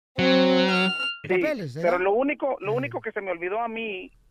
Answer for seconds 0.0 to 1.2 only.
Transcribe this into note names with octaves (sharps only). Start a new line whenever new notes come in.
F#3 C4
F6